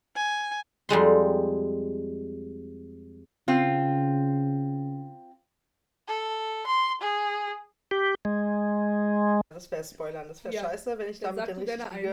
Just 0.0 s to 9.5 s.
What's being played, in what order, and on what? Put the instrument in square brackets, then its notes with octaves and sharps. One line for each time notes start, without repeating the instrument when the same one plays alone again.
[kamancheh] G#5
[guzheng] F2 G3 G#3 C6
[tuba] C#3 [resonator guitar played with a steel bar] C4 F4
[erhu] A4
C6
G#4
[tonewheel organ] G4
G#3